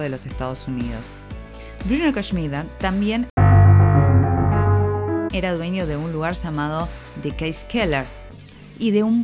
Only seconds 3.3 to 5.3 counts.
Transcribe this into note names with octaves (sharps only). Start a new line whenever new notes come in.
G1
G1
G1
G1
C#3
F2
F2
G1
G#3
G#3
G#3
G#3
E4